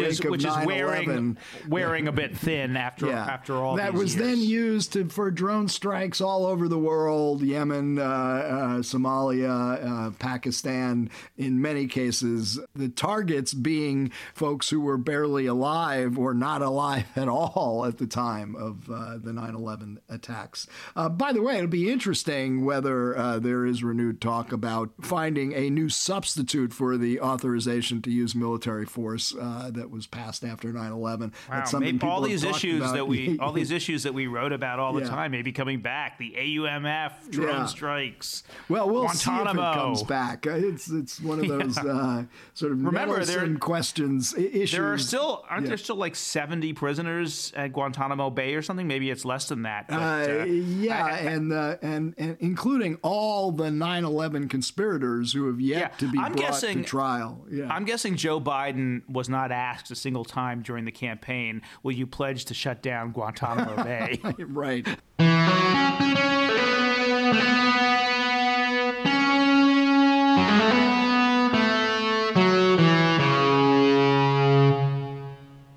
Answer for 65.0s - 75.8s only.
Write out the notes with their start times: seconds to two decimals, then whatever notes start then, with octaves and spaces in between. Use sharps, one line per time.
65.19 E3
65.47 F#3
65.74 C#4
66.00 C#4
66.15 C#4
66.49 A3
66.57 B3
67.32 A3
67.40 B3
69.06 C#4
70.37 F#3
70.48 G#3
70.59 A3
70.71 B3
71.54 A3
72.36 F#3
72.78 E3
73.19 C#3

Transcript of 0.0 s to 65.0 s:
wake is, of which 9/11. is wearing wearing a bit thin after yeah. after all that was years. then used to, for drone strikes all over the world Yemen uh, uh, Somalia uh, Pakistan in many cases the targets being folks who were barely alive or not alive at all at the time of uh, the 9/11 attacks by the way it'll be interesting whether there is renewed talk about finding a new substitute for the authorization to use military force uh, that was passed after 9/11. Wow, maybe all these issues about. that we all these issues that we wrote about all the yeah. time maybe coming back. The AUMF drone yeah. strikes. Well, we'll Guantanamo. see if it comes back. Uh, it's it's one of those yeah. uh, sort of remember there questions issues. There are still aren't there still like 70 prisoners at Guantanamo Bay or something? Maybe it's less than that. But, uh, uh, yeah, I, I, and, and and including all the 9/11 conspirators who have yet to be I'm brought guessing, to trial. Yeah. I'm guessing Joe Biden was not asked a single time during the campaign, will you pledge to shut down Guantanamo Bay? right,